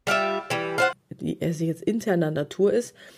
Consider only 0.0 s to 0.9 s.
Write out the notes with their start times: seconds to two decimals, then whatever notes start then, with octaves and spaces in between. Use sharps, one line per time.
0.07 G3 F4 G4 E5
0.50 E3 G3
0.78 F4 C5 F#5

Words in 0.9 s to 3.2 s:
die sie jetzt interner Natur ist,